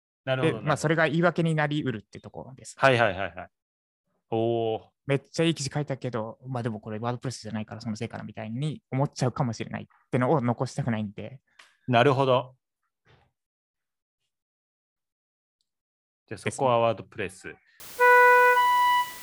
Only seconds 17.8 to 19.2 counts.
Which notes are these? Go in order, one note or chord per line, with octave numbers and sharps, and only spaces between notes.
B4
B5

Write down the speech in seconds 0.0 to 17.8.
なるほど。でまあ、それが言い訳になりうるってところです。はいはいはいはい。おお。めっちゃいい記事書いたけど、まあでもこれ WordPress じゃないからそのせいかなみたいに思っちゃうかもしれないってのを残したくないんで、なるほど。じゃあそこは WordPress